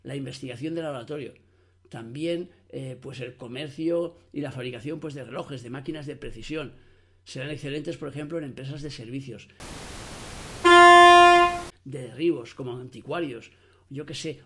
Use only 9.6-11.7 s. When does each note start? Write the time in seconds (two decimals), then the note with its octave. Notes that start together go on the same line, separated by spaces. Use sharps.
10.66 F4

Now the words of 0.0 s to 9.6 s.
la investigación del laboratorio también eh, pues el comercio y la fabricación pues, de relojes, de máquinas de precisión. Serán excelentes, por ejemplo, en empresas de servicios,